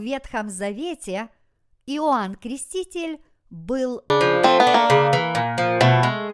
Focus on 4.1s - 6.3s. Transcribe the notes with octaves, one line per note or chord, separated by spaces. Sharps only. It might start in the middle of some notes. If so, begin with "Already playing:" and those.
Already playing: C#3 D4
F3
A3 C4
B3
D4
A#3
C#3
E3
A#2
F3
B2 A3
G#3